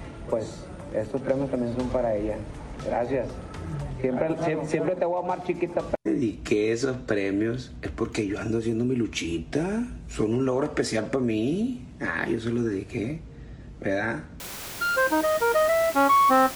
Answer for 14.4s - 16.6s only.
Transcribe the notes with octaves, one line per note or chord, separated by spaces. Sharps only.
F6
C5
D#4
D#5
A#4
D#5
E5
C#4
C#6
C4